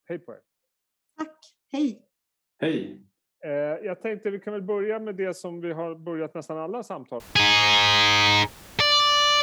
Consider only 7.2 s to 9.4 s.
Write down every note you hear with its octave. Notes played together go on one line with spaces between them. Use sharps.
D#4 G#4
D5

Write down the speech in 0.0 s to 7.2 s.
Hej på er! Tack! Hej! Hej! Jag tänkte vi kan väl börja med det som vi har börjat nästan alla samtal